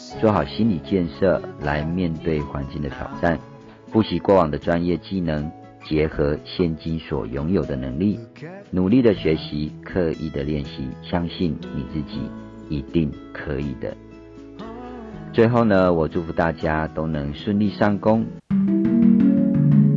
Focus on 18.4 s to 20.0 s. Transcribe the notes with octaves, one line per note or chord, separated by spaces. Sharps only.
G3
E4
A#3
G3
C#4
F3
D3
G#3